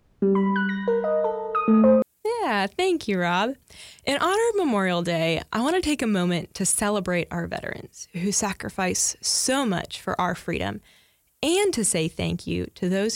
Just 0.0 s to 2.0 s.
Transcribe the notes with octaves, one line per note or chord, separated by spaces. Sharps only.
G3
B5
F#6
A#6
A#4
D#5
A4
D#6
A3
C5